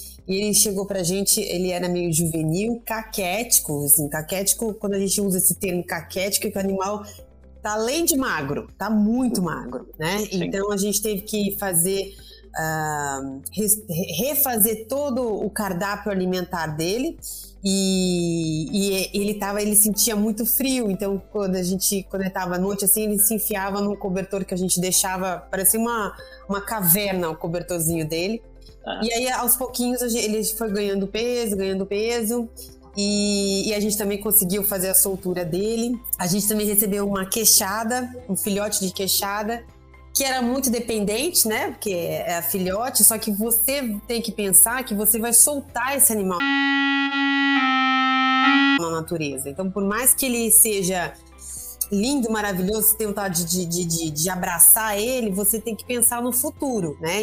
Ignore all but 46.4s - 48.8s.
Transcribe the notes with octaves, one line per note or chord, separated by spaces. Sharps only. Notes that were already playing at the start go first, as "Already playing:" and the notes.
Already playing: C#4
C#4
C4
C#4